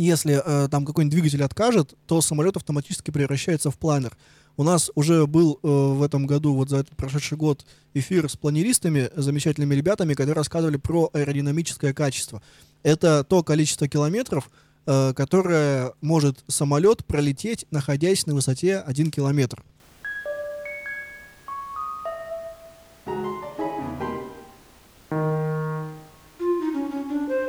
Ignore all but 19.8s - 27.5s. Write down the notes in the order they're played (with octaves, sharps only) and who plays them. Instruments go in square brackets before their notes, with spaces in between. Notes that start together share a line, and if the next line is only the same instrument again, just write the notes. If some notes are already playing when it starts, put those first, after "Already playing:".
[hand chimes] G#6
D5
C#7
G#6
C#6
D#6
E5
[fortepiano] C#2 F#4 G#4 A#5
C6
D5
D#4 E4 G#4 C#5 G#5 B5
E2 C#3
B2 A#3 G4 G5 B5 C6
[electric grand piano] D#3
[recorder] F4
D#4
C#4
C#4
D4
C5